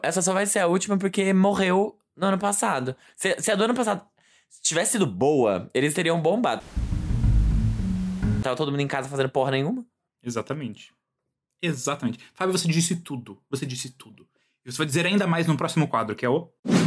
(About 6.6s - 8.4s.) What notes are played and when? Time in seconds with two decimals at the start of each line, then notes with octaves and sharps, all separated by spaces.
6.76 A#1
6.92 D#3
7.09 A#2
7.23 G#1
7.50 A2
7.79 F#3
8.22 G#2